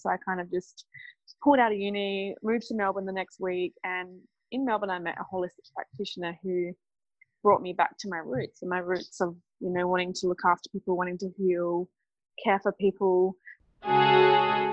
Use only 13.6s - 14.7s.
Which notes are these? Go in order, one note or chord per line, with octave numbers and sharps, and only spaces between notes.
C#3 G#3 F#4 G#4 A4